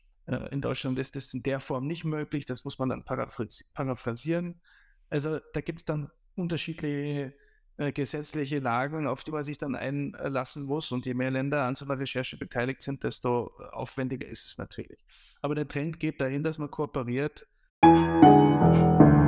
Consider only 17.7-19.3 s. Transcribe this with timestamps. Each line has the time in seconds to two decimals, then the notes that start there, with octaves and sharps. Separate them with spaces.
17.83 E2 G#5
18.22 D3 G#3 F#5
18.61 E1
19.00 D2 D3